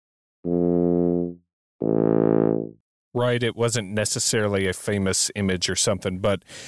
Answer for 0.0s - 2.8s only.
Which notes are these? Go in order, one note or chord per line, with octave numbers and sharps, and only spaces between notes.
F2
A1